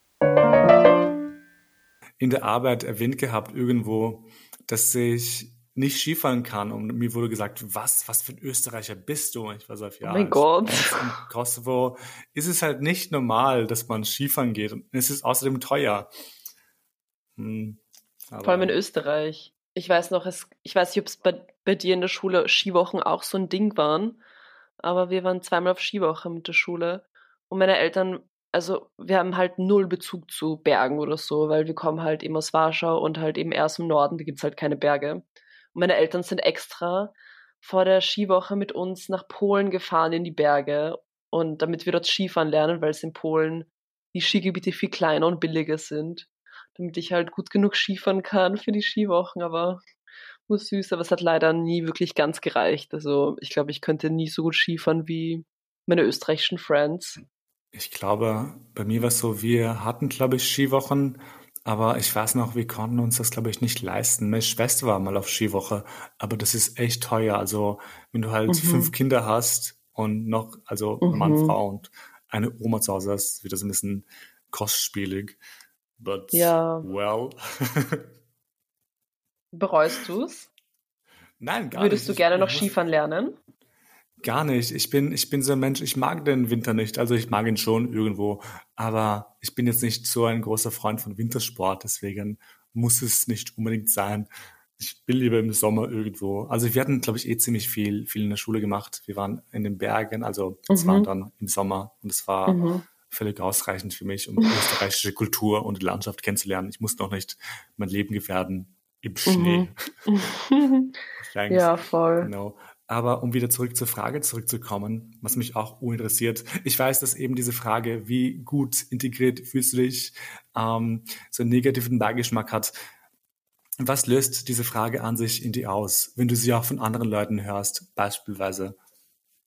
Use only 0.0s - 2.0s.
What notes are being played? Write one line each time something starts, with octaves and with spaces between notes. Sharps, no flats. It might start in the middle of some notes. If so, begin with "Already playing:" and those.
D3 B4 C#5
C5 D5
A#3
C#5 D#5
F3
D5 E5
D4 C5 D5